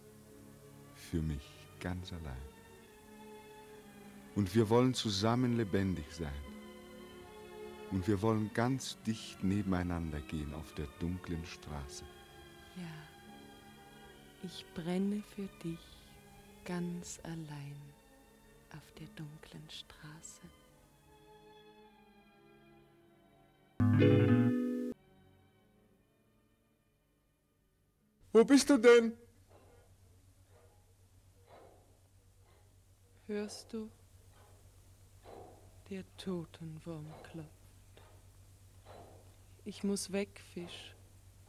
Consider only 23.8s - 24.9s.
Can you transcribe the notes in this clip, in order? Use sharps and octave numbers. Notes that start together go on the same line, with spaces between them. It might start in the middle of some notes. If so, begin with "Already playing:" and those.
Already playing: G#2 B3
D3
C#3 D4 F4 G#4 B4
C3
B2
A#2 B3